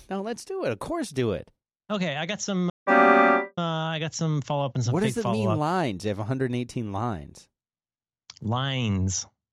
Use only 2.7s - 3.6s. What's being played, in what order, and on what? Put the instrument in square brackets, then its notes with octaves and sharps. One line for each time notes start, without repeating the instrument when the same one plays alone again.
[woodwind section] F#3 G3 A#3 B3 C#4 G4